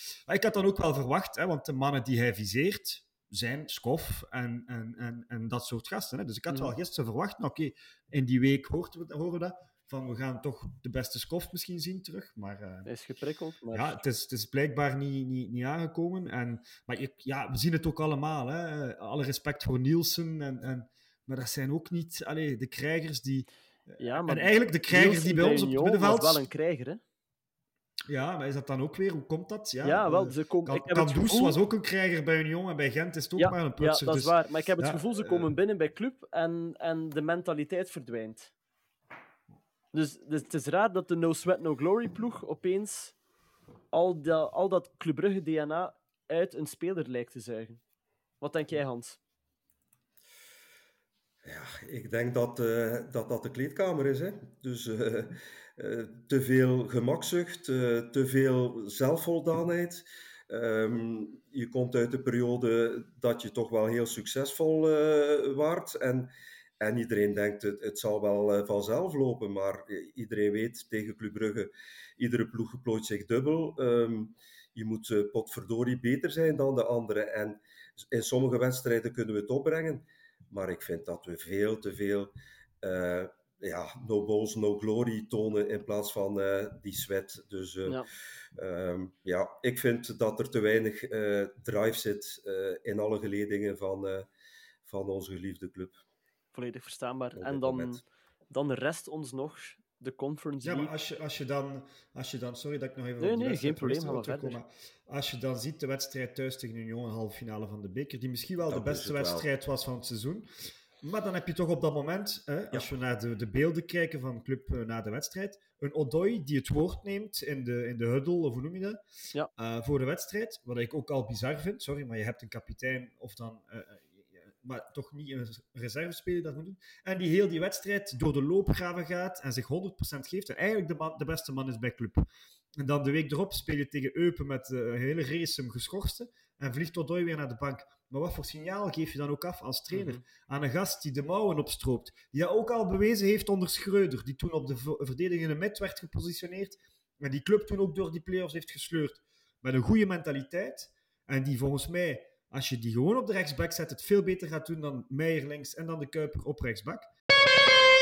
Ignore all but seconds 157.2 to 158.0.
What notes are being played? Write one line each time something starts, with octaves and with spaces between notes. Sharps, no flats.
C#5
C5
C#5
C5